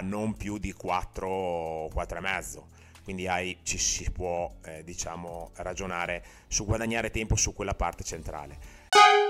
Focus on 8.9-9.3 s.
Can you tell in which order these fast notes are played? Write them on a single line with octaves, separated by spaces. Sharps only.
F#5 G#4 G5